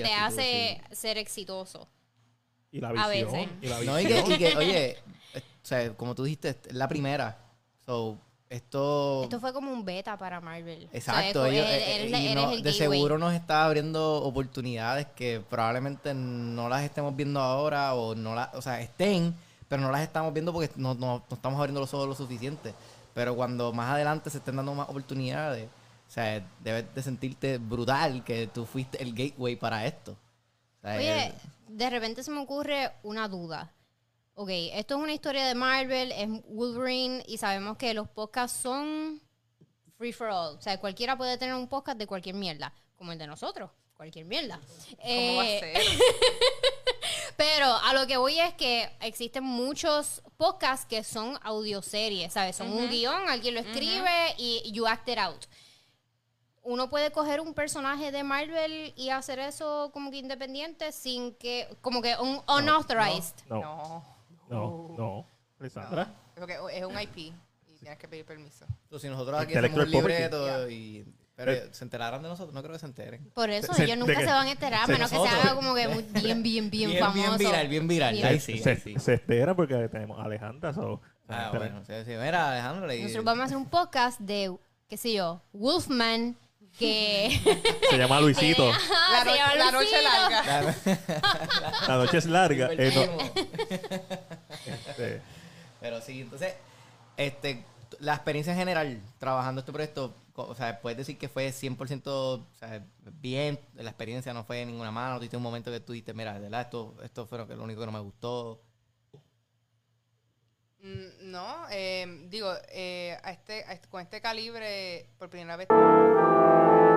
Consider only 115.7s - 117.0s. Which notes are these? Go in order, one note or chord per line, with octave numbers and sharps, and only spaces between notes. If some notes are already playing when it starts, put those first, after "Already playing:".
Already playing: G2 E3 A#3 A4
F2 E3 A3 G4
A4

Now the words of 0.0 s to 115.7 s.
te actitud, hace sí. ser exitoso. Y la A visión. veces. Y la No, y que, visión. y que, oye, o sea, como tú dijiste, es la primera. So, esto... Esto fue como un beta para Marvel. Exacto, O sea, ellos, eres- eh, eh, y eres no- el de gateway. seguro nos está abriendo oportunidades que probablemente no las estemos viendo ahora o no las, o sea, estén, pero no las estamos viendo porque no, no- no estamos abriendo los ojos lo suficiente. Pero cuando más adelante se estén dando más oportunidades, o sea, debes de sentirte brutal que tú fuiste el gateway para esto. O sea, Oye, de repente se me ocurre una duda. Ok, esto es una historia de Marvel, es Wolverine y sabemos que los podcasts son free for all. O sea, cualquiera puede tener un podcast de cualquier mierda, como el de nosotros, cualquier mierda. ¿Cómo va a Eh, ser? Pero a lo que voy es que existen muchos podcasts que son audioseries, ¿sabes? Son un guion, alguien lo escribe y you act it out. Uno puede coger un personaje de Marvel y hacer eso como que independiente sin que, como que un unauthorized. No, no, No. no. no. Alessandra. Porque es un IP y tienes que pedir permiso. tú, si nosotros aquí hacemos un libreto y... Pero se enterarán de nosotros, no creo que se enteren. Por eso Se- ellos nunca se van a enterar, a menos que se haga como que muy- bien, bien, bien, Bien, famoso. bien viral, bien viral. Bien. Ahí sí, se, ahí sí. se espera porque tenemos a Alejandra. so, Ah, bueno. Sí, sí. Mira, Alejandro le Nosotros vamos a hacer un podcast de, qué sé yo, Wolfman, que... Se llama Luisito. La, se llama la noche larga. La noche es larga. eh, este, Pero sí, entonces, este, la experiencia en general trabajando este proyecto, o sea, puedes decir que fue 100% o sea, bien, la experiencia no fue de ninguna mano, tuviste un momento que tú dijiste, mira, de verdad, esto, esto fue lo, que, lo único que no me gustó. Mm, No, eh, digo, eh, a este, a este- con este calibre, por primera vez